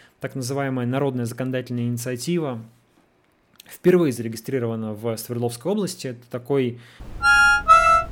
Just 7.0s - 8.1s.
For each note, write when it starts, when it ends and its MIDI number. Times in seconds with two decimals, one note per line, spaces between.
7.23 7.56 80
7.23 7.56 89
7.69 7.98 76
7.69 7.98 77
7.69 7.98 88